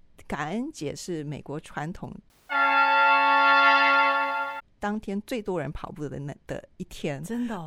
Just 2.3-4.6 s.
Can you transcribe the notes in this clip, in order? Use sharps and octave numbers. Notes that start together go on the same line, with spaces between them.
C#4 F5 A5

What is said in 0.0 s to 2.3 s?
感恩节是美国传统